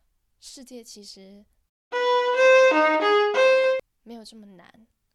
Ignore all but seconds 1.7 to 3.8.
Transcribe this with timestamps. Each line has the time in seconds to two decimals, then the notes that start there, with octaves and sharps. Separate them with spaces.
1.92 B4
2.36 C5
2.73 D#4
3.02 G#4
3.34 C5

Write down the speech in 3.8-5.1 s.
没有这么难，